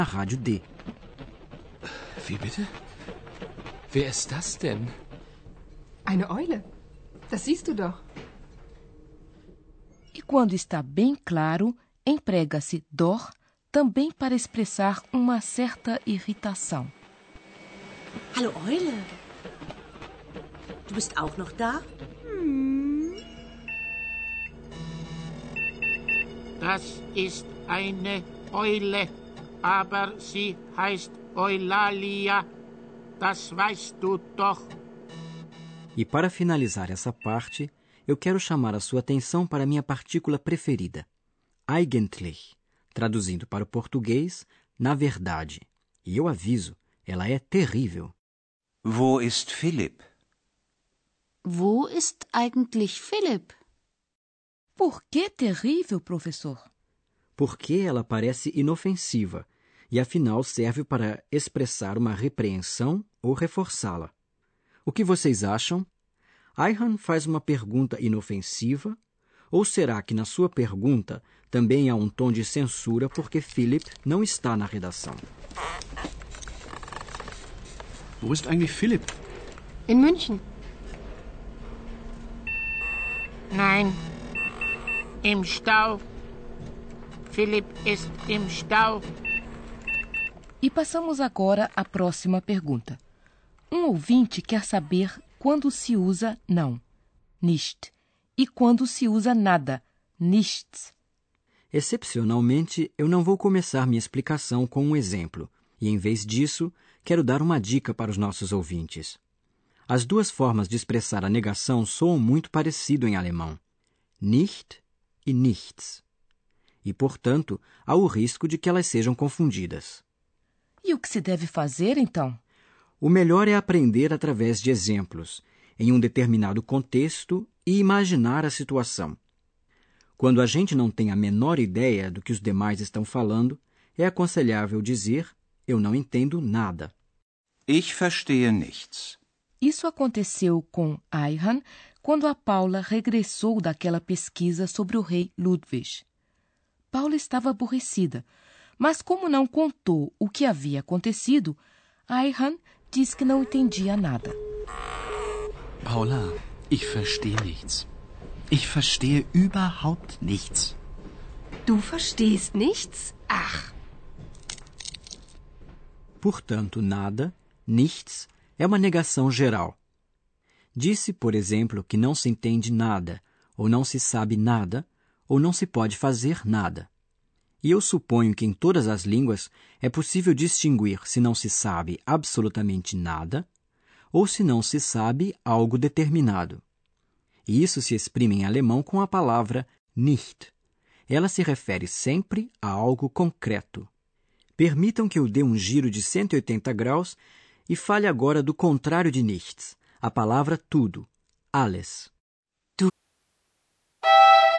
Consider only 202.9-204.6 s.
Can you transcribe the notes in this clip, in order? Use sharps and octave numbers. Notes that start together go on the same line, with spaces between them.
E5 G5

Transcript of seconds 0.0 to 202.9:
rádio D. Wie bitte? Wer ist das denn? Eine Eule. Das siehst du doch. E quando está bem claro, emprega-se dor também para expressar uma certa irritação. Hallo Eule. Du bist auch noch da? Das ist eine Eule, aber sie heißt Eulalia. Das weißt du doch. E para finalizar essa parte, eu quero chamar a sua atenção para a minha partícula preferida, eigentlich, traduzindo para o português, na verdade. E eu aviso, ela é terrível. Wo ist Philipp? Wo ist eigentlich Philipp? Por que terrível, professor? Porque ela parece inofensiva e afinal serve para expressar uma repreensão ou reforçá-la. O que vocês acham? Ayhan faz uma pergunta inofensiva? Ou será que na sua pergunta também há um tom de censura porque Philip não está na redação? Wo ist eigentlich Philipp? In München. Nein. Im Stau. Philipp ist im Stau. E passamos agora à próxima pergunta. Um ouvinte quer saber quando se usa não, nicht, e quando se usa nada, nichts. Excepcionalmente, eu não vou começar minha explicação com um exemplo, e em vez disso, quero dar uma dica para os nossos ouvintes. As duas formas de expressar a negação soam muito parecido em alemão: nicht e nichts. E, portanto, há o risco de que elas sejam confundidas. E o que se deve fazer então? O melhor é aprender através de exemplos, em um determinado contexto e imaginar a situação. Quando a gente não tem a menor ideia do que os demais estão falando, é aconselhável dizer: Eu não entendo nada. Ich verstehe nichts. Isso aconteceu com Ayhan quando a Paula regressou daquela pesquisa sobre o rei Ludwig. Paula estava aborrecida, mas como não contou o que havia acontecido, Ayhan disse que não entendia nada. Paula, ich verstehe nichts. Ich verstehe überhaupt nichts. Du verstehst nichts? Ach, Portanto, nada, nichts, é uma negação geral. Disse, por exemplo, que não se entende nada, ou não se sabe nada, ou não se pode fazer nada. E eu suponho que em todas as línguas é possível distinguir se não se sabe absolutamente nada ou se não se sabe algo determinado. E isso se exprime em alemão com a palavra nicht. Ela se refere sempre a algo concreto. Permitam que eu dê um giro de 180 graus e fale agora do contrário de nichts, a palavra tudo, alles. Du